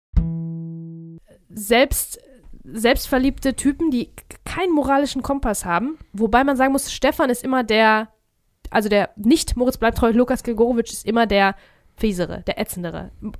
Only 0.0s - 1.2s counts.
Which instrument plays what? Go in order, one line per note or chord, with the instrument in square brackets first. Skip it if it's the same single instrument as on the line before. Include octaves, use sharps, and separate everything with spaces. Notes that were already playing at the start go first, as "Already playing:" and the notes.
[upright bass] E3